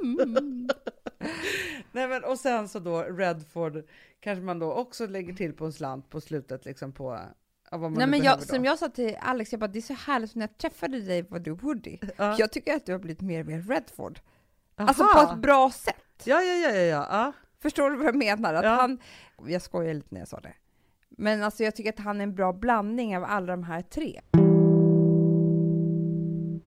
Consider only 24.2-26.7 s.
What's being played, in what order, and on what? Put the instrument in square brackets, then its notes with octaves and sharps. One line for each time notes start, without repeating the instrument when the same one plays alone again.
[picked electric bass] E3 G3